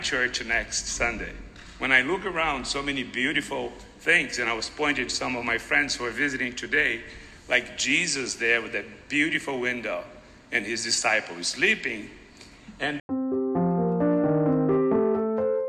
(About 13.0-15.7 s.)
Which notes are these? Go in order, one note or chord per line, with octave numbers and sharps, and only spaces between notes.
C4
G4
F3
A#3
D4
D#3
C4
G4
A3
A4
C5